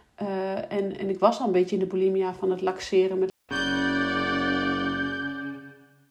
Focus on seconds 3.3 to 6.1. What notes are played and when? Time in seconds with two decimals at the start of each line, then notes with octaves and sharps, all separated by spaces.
3.51 F#1 C#3 D5 F#5 G6